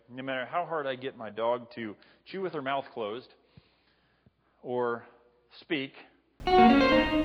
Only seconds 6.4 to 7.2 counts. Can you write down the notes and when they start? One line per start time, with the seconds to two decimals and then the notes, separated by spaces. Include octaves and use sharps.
6.47 F#4
6.58 A#3
6.69 C#4
6.81 C5
6.92 D#4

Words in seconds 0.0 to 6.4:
No matter how hard I get my dog to chew with her mouth closed or speak,